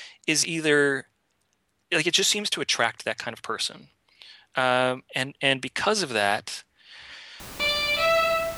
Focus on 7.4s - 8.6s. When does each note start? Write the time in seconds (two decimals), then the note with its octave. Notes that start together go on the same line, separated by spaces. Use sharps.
7.60 D5
7.98 E5